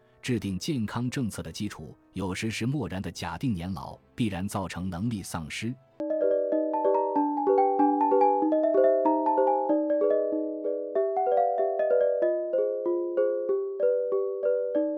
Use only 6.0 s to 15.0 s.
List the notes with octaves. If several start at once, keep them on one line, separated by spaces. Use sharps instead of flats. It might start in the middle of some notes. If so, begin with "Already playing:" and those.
Already playing: D#4 D5
D#5
G4 B4 D5
D5
D#4 D#5
A5
G4 B4 D5
A#5
D4 A5
G#5
G4 B4
G5
D4 G#5
A5
G4 B4
G#5
D#4
D#5
E5
G4 C5
E5
D#4 A#5
A5
G4 C5
G#5
D#4 D5
D5
G#4 B4 D5
D#5
D#4
G#4 B4 D5
G4 E5
F#5
B4
D5
F5
G4 E5
D#5
B4 D5
D5
F4 D#5
C5
G#4
F4
G#4 C5
G4
B4 D5
G4
B4 D5
D#4 D5